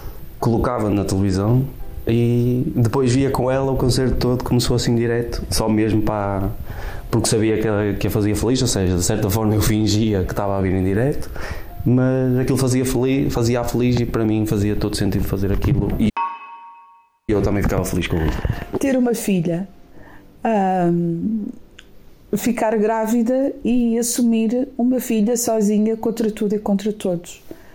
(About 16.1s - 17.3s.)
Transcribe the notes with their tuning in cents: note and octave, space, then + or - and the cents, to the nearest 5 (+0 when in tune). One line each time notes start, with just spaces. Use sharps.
A#5 -5 C#6 +0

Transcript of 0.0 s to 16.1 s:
colocava na televisão e depois via com ela o concerto todo como se fosse em direto, só mesmo para porque sabia que que a fazia feliz, ou seja, de certa forma eu fingia que estava a vir em direto mas aquilo fazia feliz, fazia feliz e para mim fazia todo sentido fazer aquilo e